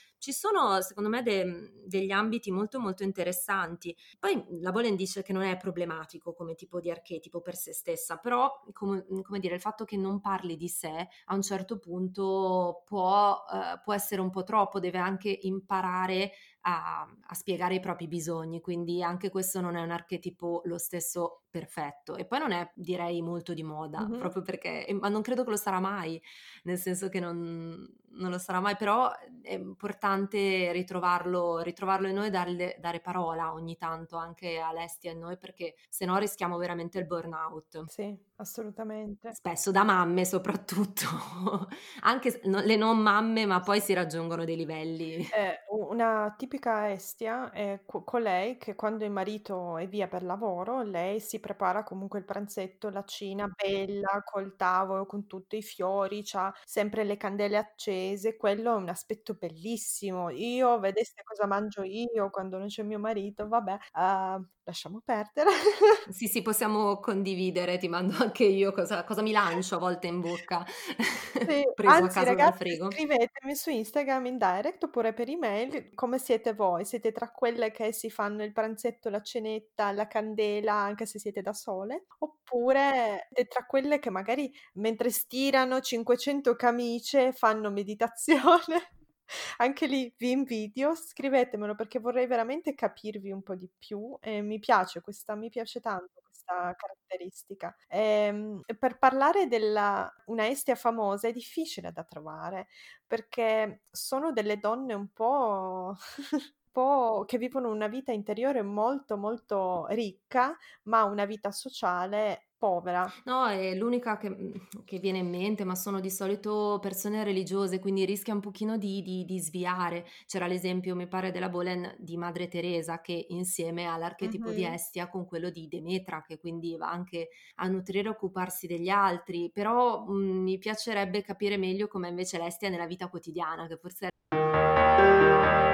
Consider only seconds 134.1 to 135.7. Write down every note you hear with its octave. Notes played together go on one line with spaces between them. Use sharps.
D#3
D#2
D#2
G3
D#3
D#2